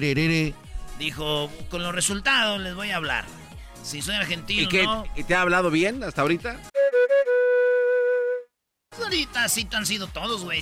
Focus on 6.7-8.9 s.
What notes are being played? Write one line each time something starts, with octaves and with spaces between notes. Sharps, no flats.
C#5
B4
C#5
B4